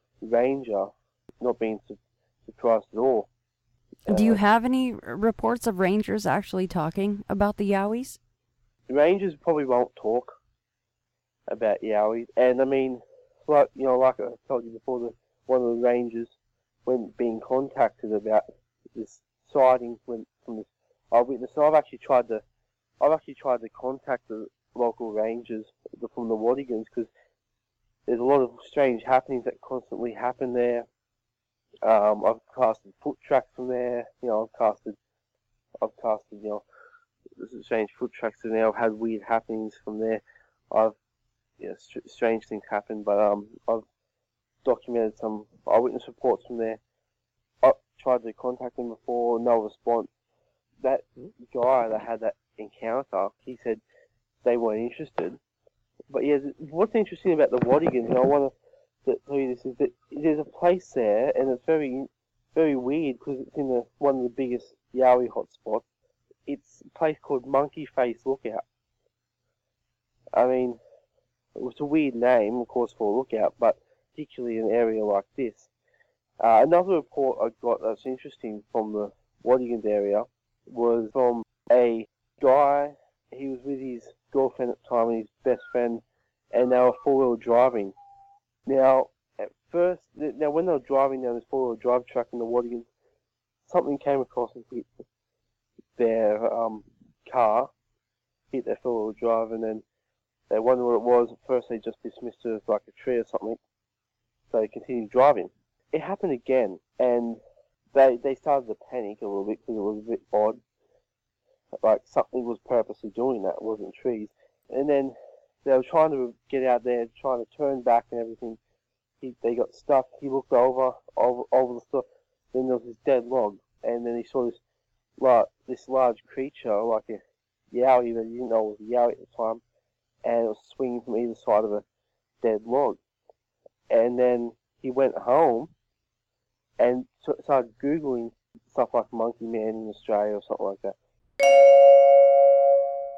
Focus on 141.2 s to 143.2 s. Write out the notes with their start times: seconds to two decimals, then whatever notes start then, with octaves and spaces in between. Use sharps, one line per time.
141.40 C#5 F5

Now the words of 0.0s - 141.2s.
ranger not being su- surprised at all. Do you Uh, have any reports of rangers actually talking about the yowies? the Rangers probably won't talk about Yowie, and I mean, like you know, like I told you before, the one of the Rangers, when being contacted about this sighting when from this eyewitness, so I've actually tried to, I've actually tried to contact the local Rangers from the Watagans because there's a lot of strange happenings that constantly happen there. Um, I've casted foot tracks from there. You know, I've casted, I've casted, you know, strange foot tracks in there. I've had weird happenings from there. I've, yeah, str- strange things happen, but um, I've documented some eyewitness reports from there. I tried to contact them before, no response. That guy that had that encounter, he said they weren't interested. But yeah, what's interesting about the Watagans, and I want to you this, is that there's a place there, and it's very, very weird because it's in the, one of the biggest Yowie hotspots it's a place called Monkey Face Lookout. I mean, it was a weird name, of course, for a lookout, but particularly in an area like this. Uh, another report I got that's interesting from the Watagans area was from a guy. He was with his girlfriend at the time and his best friend, and they were four-wheel driving. Now, at first, now when they were driving down this four-wheel drive track in the Watagans, something came across and hit their um, car, hit their four-wheel drive, and then they wondered what it was. At first, they just dismissed it as like a tree or something, so they continued driving. It happened again, and they they started to panic a little bit because it was a bit odd. Like something was purposely doing that. It wasn't trees. And then they were trying to get out there, trying to turn back and everything. He, they got stuck. He looked over, over, over the stuff. Then there was this dead log, and then he saw this, like this large creature, like a yowie that he didn't know it was a yowie at the time, and it was swinging from either side of a dead log. And then he went home and started googling stuff like Monkey Man in Australia or something like that,